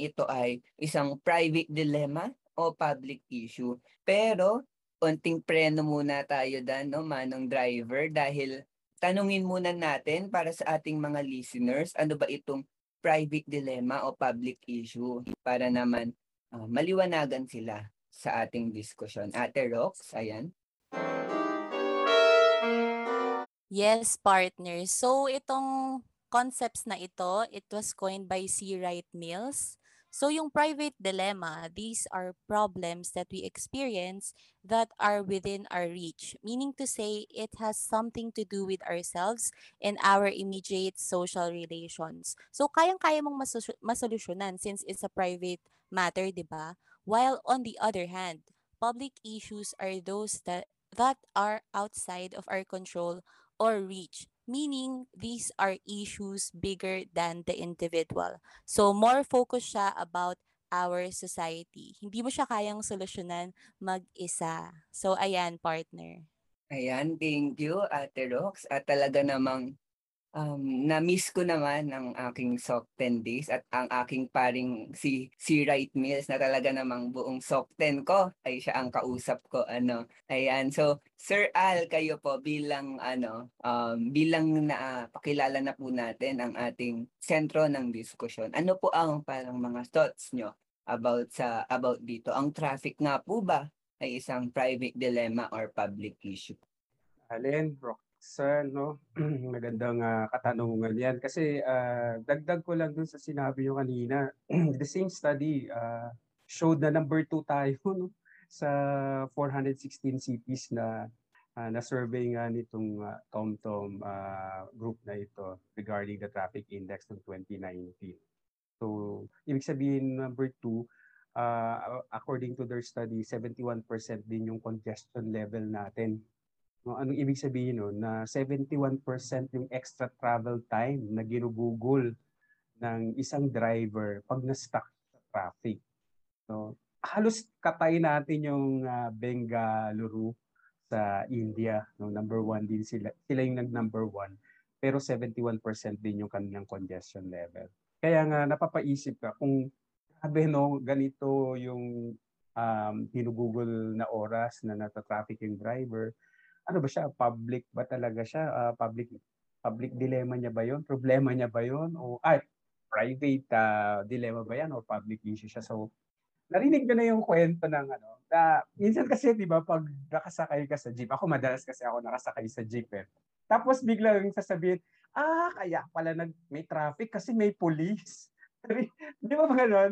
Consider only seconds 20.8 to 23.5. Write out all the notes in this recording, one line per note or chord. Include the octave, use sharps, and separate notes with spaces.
D3 E3 F#3 G#3 A3 C4
G#3 D#4 E4 G4
B3 D4 G4 C#5
A4 A#4 E5
A#3
C4 F#4 A#4 B4 D5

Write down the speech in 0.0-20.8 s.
ito ay isang private dilemma o public issue. Pero, konting preno muna tayo dan, no, manong driver, dahil tanungin muna natin para sa ating mga listeners, ano ba itong private dilemma o public issue para naman uh, maliwanagan sila sa ating diskusyon. Ate Rox, ayan.